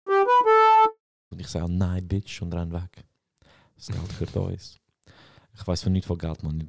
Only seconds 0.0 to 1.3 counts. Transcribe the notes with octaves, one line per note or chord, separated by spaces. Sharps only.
G4
B4
A4